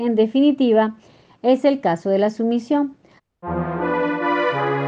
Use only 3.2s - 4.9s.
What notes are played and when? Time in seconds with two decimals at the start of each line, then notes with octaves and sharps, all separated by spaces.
3.42 E2 F3
3.78 D4 B4
4.20 F4 B4 D5 B5
4.51 C#3 G#4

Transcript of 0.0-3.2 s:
en definitiva, es el caso de la sumisión.